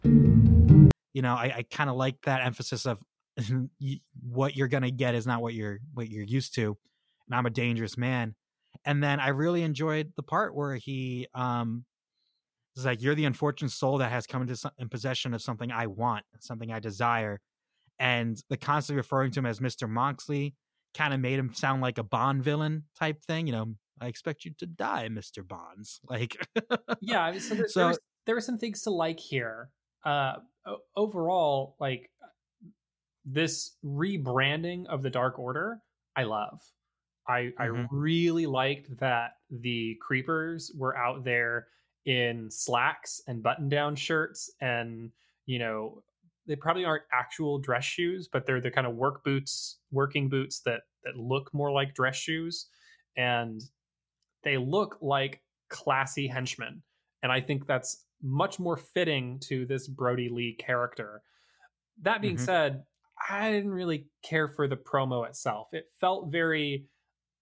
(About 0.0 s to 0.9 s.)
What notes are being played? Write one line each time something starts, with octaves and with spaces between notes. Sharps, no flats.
D2 A3 A#3
A1
E2
E1 D3 D#3 G3